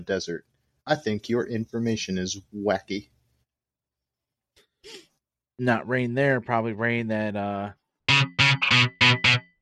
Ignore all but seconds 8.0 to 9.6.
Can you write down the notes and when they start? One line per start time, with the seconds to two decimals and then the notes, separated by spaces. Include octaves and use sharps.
8.09 C#3
8.40 C#3
8.71 B2
9.02 B2
9.25 B2